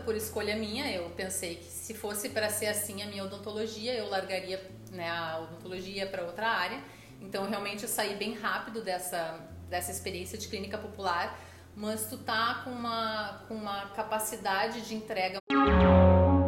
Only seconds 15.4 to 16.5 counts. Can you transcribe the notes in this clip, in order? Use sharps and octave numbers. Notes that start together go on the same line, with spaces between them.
C#4 G#4
D2 F#3
F2
C#4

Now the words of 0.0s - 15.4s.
por escolha minha. Eu pensei que se fosse para ser assim a minha odontologia, eu largaria né, a odontologia para outra área. Então, realmente, eu saí bem rápido dessa, dessa experiência de clínica popular. Mas tu tá com uma, com uma capacidade de entrega